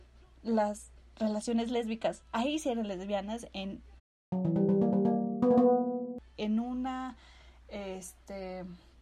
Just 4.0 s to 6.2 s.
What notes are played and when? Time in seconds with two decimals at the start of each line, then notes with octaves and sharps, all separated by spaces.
4.32 F#3
4.45 E3
4.56 G3
4.69 G3
4.82 A#3
4.93 G3
5.05 A#3
5.42 B3
5.51 A#3
5.58 B3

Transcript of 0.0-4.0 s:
las relaciones lésbicas. Ahí sí eran lesbianas en,